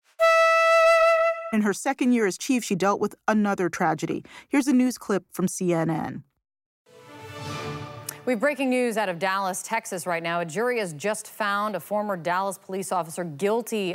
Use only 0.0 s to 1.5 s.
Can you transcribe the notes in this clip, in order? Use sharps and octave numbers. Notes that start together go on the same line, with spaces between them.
E5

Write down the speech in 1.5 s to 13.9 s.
in her second year as chief, she dealt with another tragedy. Here's a news clip from CNN. We have breaking news out of Dallas, Texas right now. A jury has just found a former Dallas police officer guilty